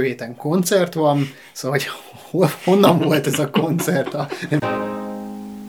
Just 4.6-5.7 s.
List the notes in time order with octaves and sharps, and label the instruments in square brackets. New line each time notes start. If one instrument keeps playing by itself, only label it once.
[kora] G#3 C4 D#4